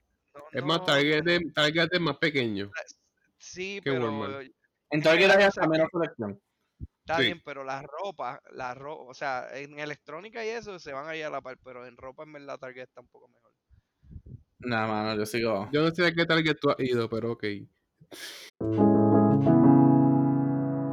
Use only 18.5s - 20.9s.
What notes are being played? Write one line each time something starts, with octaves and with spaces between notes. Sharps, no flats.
A2
G#3 C#4 E4 G#4
A2
G#3 C#4 E4 G#4
C#3
E3 B3 E4
C#3